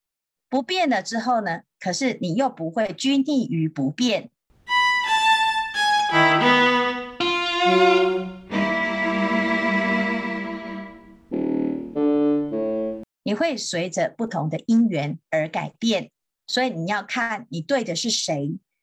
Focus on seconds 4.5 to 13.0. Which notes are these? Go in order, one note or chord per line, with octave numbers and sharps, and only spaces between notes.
B5
A5
G#5
D#3 E4
B3
F4
F#3
G3 A#3 E4
D#1
D3
A2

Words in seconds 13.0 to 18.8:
你会随着不同的因缘而改变。所以你要看你对的是谁，